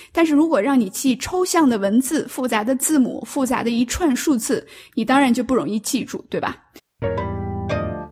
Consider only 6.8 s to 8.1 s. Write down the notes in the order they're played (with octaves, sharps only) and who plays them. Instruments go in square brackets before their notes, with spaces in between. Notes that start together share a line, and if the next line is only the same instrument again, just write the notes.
[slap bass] E2 G#2 [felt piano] A#4 C#5
[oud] G3 [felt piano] B5
[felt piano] D2 [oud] F3 D5 D#5